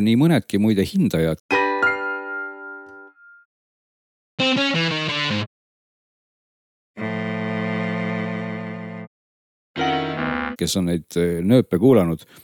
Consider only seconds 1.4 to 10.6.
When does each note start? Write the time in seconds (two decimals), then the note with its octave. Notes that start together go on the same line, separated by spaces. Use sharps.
1.51 D4 G4 B4 A#6 D#7
1.82 F6 C7
4.40 C4
4.57 C#4
4.75 E3
4.91 D#3
5.09 D3
5.31 G#2
6.98 A2 F3
9.77 F2 D#3 C#4 E4 A#4 F#5
10.15 D2 B3